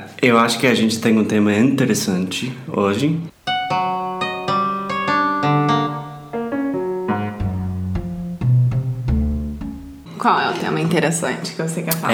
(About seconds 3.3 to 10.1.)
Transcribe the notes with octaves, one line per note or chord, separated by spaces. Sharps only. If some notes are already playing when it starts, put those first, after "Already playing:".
F#5
F#3
D#5
G3
C#5
D4
D3
A#3
A#3
C#4
F#3
G#2
F#2
F3
B2
C3
D2
C#4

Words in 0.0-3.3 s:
eu acho que a gente tem um tema interessante hoje.